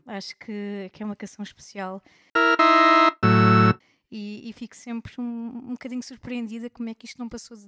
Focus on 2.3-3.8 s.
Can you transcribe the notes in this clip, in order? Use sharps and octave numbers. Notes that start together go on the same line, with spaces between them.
E4 A#4 F6
D#4 E4 E5 A#5 C6
A2 F#3 E6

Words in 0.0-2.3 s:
Acho que, que é uma canção especial